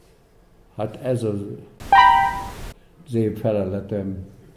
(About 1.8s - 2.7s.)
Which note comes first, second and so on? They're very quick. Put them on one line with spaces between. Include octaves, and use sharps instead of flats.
G5 A#5 B5